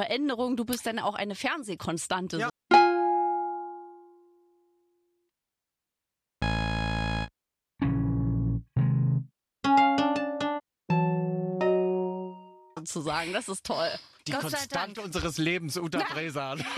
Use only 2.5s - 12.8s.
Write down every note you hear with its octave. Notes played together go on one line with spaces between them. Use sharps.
F4 G#5
A1 G#5
A#1 C#3 E3 C#4
C3 D#3 G#3
C#4
F5
D4
A5
D4
E3 F#3 A5
F#4 D#5 A#5